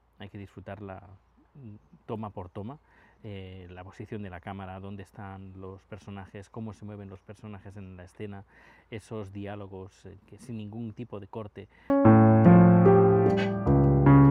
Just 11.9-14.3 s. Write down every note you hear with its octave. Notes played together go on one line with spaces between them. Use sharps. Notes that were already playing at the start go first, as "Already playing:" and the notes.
Already playing: C#4
A2
F3
G4
G3
C#2
C#3